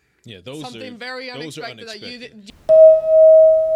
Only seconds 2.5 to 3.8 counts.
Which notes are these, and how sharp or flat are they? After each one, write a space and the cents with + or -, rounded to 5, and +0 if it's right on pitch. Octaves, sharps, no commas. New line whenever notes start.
D#5 +40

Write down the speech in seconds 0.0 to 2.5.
Yeah, those something are very those are unexpected, that you unexpected.